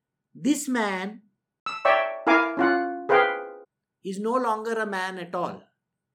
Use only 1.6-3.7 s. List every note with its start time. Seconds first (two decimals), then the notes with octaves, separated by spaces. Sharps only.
1.66 E6
1.85 C#5 D5 E5 G5 C#6 E6
2.27 E4 A#4 F5 G#5 D6
2.57 C#4 F4 F#5
3.09 G#4 B4 C5 F5 G5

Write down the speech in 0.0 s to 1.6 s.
This man